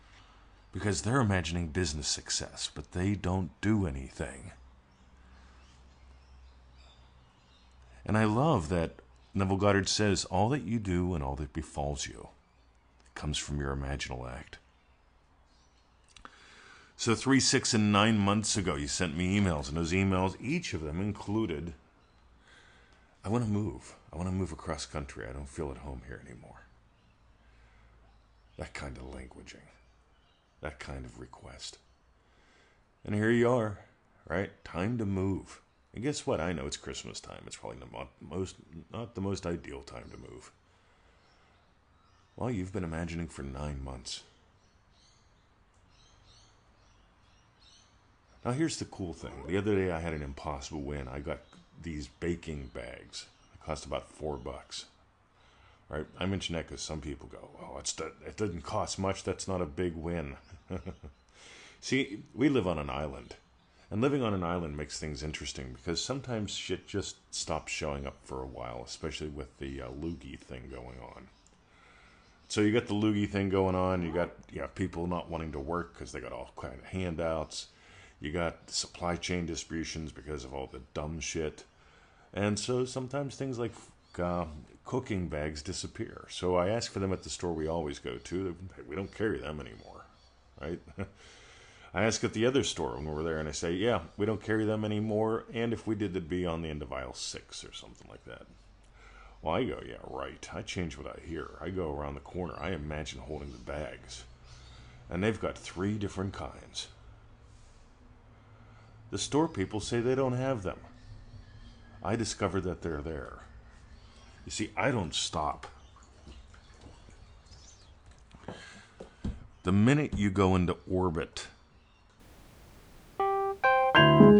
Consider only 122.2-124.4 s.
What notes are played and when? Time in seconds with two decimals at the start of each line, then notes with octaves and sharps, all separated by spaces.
123.20 G4
123.64 C5 G5
123.95 D2 E4 C6 G6 G#6 F7
124.20 G#3